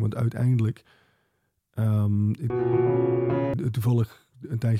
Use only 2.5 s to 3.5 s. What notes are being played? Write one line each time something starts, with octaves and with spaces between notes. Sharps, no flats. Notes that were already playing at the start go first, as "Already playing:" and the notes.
Already playing: B2
A#2
B2
C#3
C#3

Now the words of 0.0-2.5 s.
Want uiteindelijk, ehm,